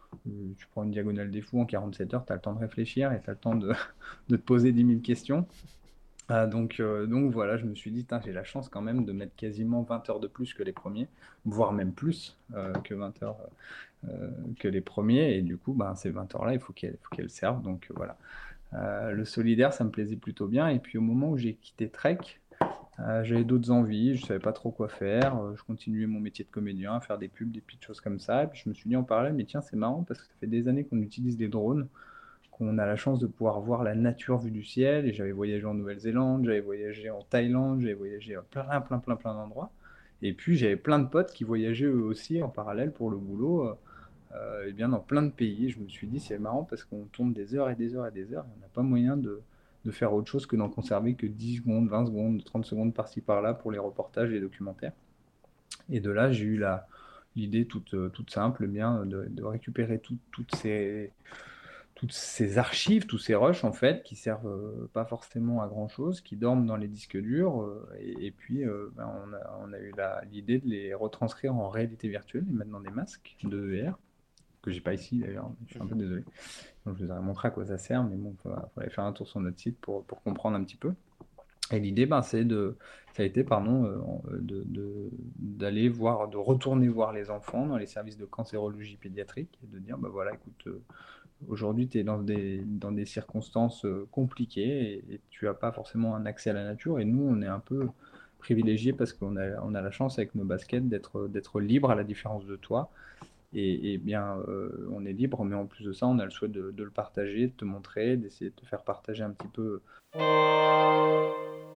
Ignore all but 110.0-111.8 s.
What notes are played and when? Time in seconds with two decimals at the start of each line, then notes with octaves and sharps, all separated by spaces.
110.16 D#3 C5 D5